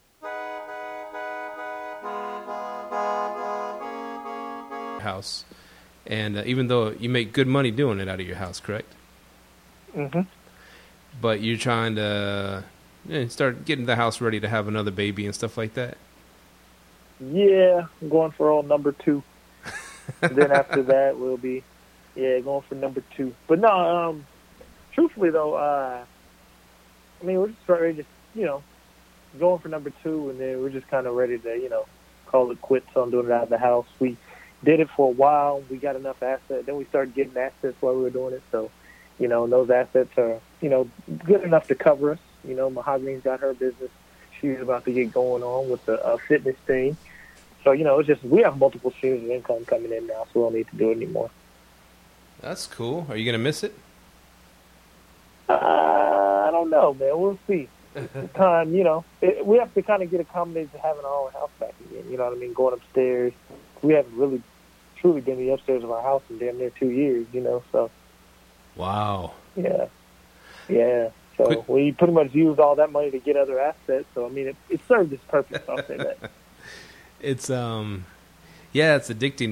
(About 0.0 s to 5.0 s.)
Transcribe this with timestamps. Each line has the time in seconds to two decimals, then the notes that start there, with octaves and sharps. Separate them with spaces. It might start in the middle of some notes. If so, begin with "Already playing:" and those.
0.22 D#4 G#4 B4 F#5
0.67 D#4 G#4 B4 F#5
1.12 D#4 G#4 B4 F#5
1.57 D#4 G#4 B4 F#5
2.02 G#3 B3 F4 G#4
2.46 G#3 B3 F4 G#4
2.90 G#3 B3 F4 G#4
3.35 G#3 B3 F4 G#4
3.79 A#3 C#4 G#4 C#5
4.24 A#3 C#4 G#4 C#5
4.69 A#3 C#4 G#4 C#5